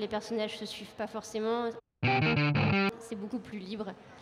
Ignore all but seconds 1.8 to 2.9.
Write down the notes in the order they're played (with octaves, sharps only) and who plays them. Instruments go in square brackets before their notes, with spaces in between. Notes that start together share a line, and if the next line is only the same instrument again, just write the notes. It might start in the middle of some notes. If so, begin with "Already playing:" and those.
[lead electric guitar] B2 G4
D#3 A#3
D3
D2 G#2
G3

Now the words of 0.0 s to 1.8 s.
les personnages ne se suivent pas forcément.